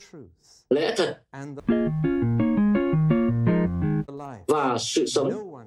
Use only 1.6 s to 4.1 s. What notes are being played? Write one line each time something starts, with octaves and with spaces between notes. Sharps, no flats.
A#3 F4 G#4 D#5
D#3
C#4 F4
A#2
A#3 D#4 C#5
G#3
C#4 F4 C#5
D#3
A#3 F4 C#5
A#2
F3 G#3 D#4 A#4
F2
D#3 G#3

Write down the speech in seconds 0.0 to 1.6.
lẽ thật